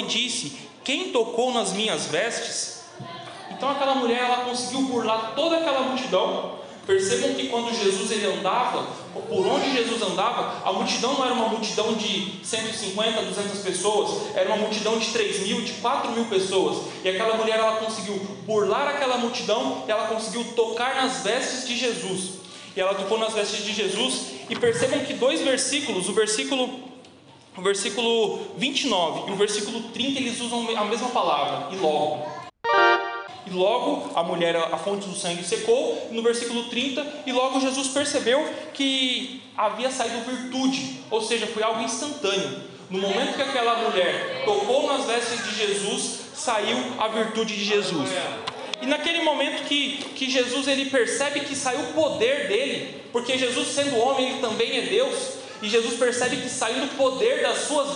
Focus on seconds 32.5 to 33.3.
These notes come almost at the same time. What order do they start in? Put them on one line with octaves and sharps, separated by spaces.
A#4 D5 G4 F4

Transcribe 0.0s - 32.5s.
e disse: Quem tocou nas minhas vestes? Então aquela mulher ela conseguiu burlar toda aquela multidão Percebam que quando Jesus ele andava, por onde Jesus andava, a multidão não era uma multidão de 150, 200 pessoas, era uma multidão de 3 mil, de 4 mil pessoas. E aquela mulher ela conseguiu burlar aquela multidão, ela conseguiu tocar nas vestes de Jesus. E ela tocou nas vestes de Jesus. E percebam que dois versículos, o versículo, o versículo 29 e o versículo 30, eles usam a mesma palavra, e logo.